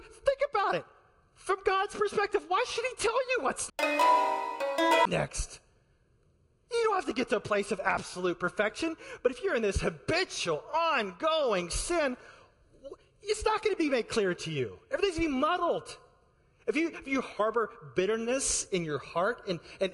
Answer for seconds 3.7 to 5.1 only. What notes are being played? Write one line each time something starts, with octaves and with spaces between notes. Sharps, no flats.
D4 D#5
C3 D#3 B5
C#4
E4
A#4 B4 E5